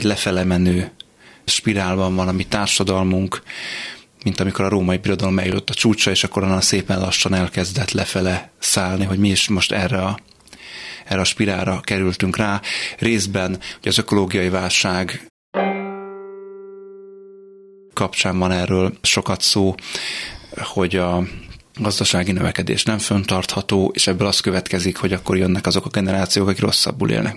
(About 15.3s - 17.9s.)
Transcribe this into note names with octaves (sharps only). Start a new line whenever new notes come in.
G3 G#4 C#5 F5 G5